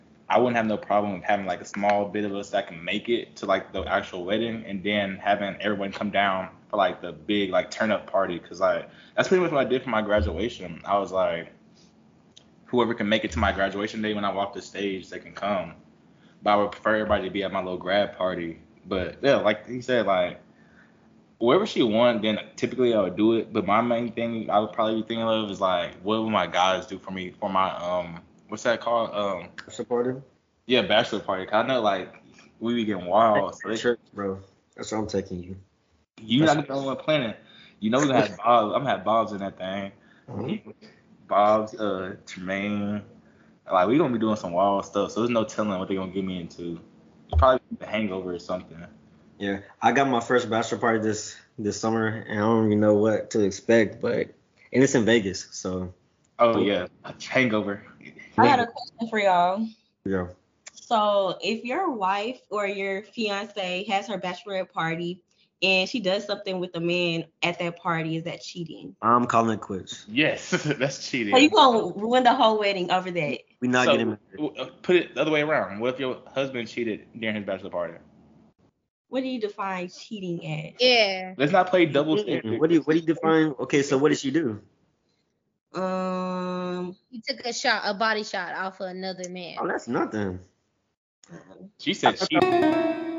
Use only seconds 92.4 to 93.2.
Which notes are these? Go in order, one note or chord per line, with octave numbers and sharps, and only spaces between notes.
F#4
F4
D#4
E4